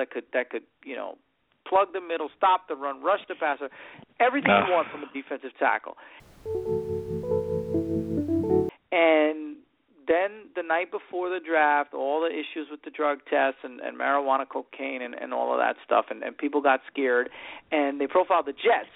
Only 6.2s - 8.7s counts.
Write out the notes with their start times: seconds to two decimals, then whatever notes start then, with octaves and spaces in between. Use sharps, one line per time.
6.45 F#2 A4
6.55 F#4
6.66 E3 A3 A4
6.89 F#2
7.10 E3 A3
7.23 B4
7.31 F#2 A4
7.53 E3 A3
7.74 F#2 E4
7.96 E3 A3
8.17 F#2 D4
8.28 E4
8.39 D3 F#3 A3 A4
8.50 F#4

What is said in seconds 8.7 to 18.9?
And then the night before the draft, all the issues with the drug tests and, and marijuana, cocaine, and, and all of that stuff, and, and people got scared, and they profiled the Jets.